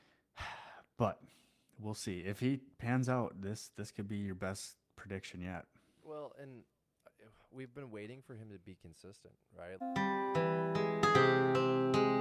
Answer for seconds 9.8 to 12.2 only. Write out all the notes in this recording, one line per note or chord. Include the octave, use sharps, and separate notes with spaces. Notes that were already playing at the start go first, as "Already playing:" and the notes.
Already playing: C4 F4
G3
E3
G#3
G#4
C3 G4
C4
G#3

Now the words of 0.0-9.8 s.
But we'll see. If he pans out, this this could be your best prediction yet. Well, and uh, we've been waiting for him to be consistent, right?